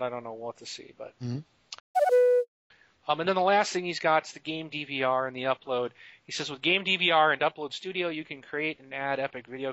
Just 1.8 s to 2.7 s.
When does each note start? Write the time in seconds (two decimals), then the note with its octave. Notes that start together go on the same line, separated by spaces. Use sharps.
1.95 F#5
2.00 D5
2.06 F#5
2.11 B4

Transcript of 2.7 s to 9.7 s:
Um, and then the last thing he's got is the game DVR and the upload. He says with game DVR and Upload Studio, you can create and add epic video